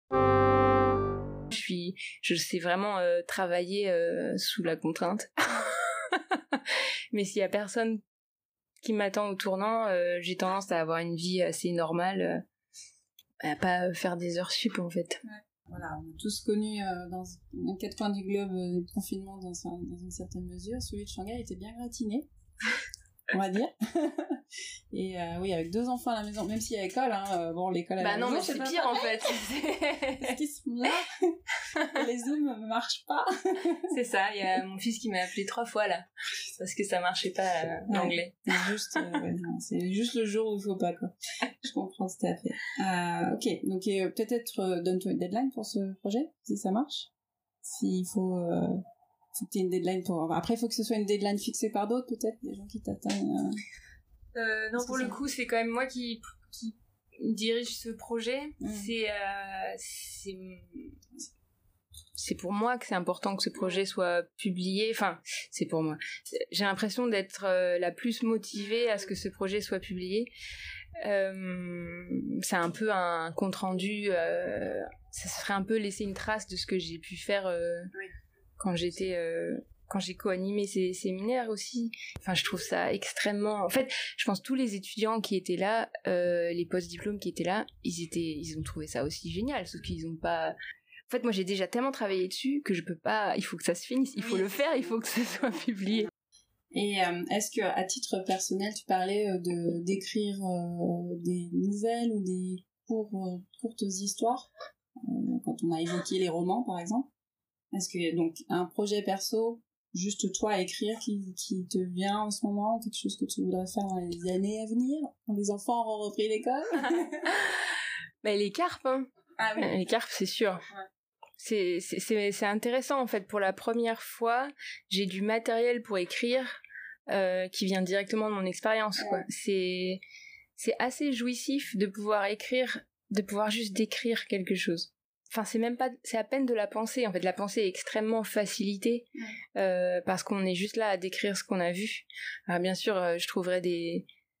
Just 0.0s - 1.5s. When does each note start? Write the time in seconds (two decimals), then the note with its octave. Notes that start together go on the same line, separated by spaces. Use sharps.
0.13 G1 C4 G4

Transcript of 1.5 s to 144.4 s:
Je suis, je sais vraiment euh, travailler euh, sous la contrainte. Mais s'il y a personne qui m'attend au tournant, euh, j'ai tendance à avoir une vie assez normale, à pas faire des heures sup en fait. Voilà, on a tous connu dans dans quatre coins du globe les confinements dans, dans une certaine mesure. Celui de Shanghai était bien gratiné, on va dire. Et euh, oui, avec deux enfants à la maison, même s'il y a école, hein, euh, bon, l'école à Bah la non, maison, mais c'est pas pire en fait. Parce qu'ils sont là, les zooms ne marchent pas. c'est ça, il y a mon fils qui m'a appelé trois fois là. Parce que ça marchait pas euh, l'anglais. C'est juste, euh, ouais, c'est juste le jour où il faut pas, quoi. Je comprends tout à fait. Euh, ok, donc euh, peut-être euh, donne-toi une deadline pour ce projet, si ça marche. S'il faut, euh, faut que tu une deadline pour... Après, il faut que ce soit une deadline fixée par d'autres, peut-être, des gens qui t'atteignent. euh. Euh, non, pour le coup, c'est quand même moi qui, qui dirige ce projet. Mm. C'est, euh, c'est, c'est pour moi que c'est important que ce projet soit publié. Enfin, c'est pour moi. J'ai l'impression d'être euh, la plus motivée à ce que ce projet soit publié. Euh, c'est un peu un compte rendu. Euh, ça serait un peu laisser une trace de ce que j'ai pu faire euh, Oui. Quand j'étais. euh, quand j'ai co-animé ces séminaires aussi. Enfin, je trouve ça extrêmement. En fait, je pense tous les étudiants qui étaient là, euh, les post-diplômes qui étaient là, ils étaient, ils ont trouvé ça aussi génial, sauf qu'ils ont pas. En fait, moi, j'ai déjà tellement travaillé dessus que je peux pas. Il faut que ça se finisse. Il faut Oui. le faire. Il faut que ce soit publié. Et euh, est-ce que à titre personnel, tu parlais euh, de d'écrire euh, des nouvelles ou des courts, euh, courtes histoires euh, quand on a évoqué les romans, par exemple? Est-ce que donc un projet perso, juste toi à écrire, qui, qui te vient en ce moment, quelque chose que tu voudrais faire dans les années à venir, quand les enfants auront repris l'école? Mais les carpes, hein. Ah Euh, Les carpes, c'est sûr. C'est, c'est, c'est, c'est intéressant en fait. Pour la première fois, j'ai du matériel pour écrire euh, qui vient directement de mon expérience. Quoi. C'est, c'est assez jouissif de pouvoir écrire, de pouvoir juste décrire quelque chose. Enfin, c'est même pas, c'est à peine de la pensée. En fait, la pensée est extrêmement facilitée euh, parce qu'on est juste là à décrire ce qu'on a vu. Alors bien sûr, euh, je trouverais des,